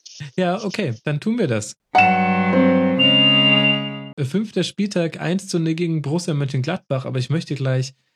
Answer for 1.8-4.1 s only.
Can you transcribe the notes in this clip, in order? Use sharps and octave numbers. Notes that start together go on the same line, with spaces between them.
G2 F#3 F#5 E7
C4
C#3 G#3 F7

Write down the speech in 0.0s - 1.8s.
Ja, okay, dann tun wir das.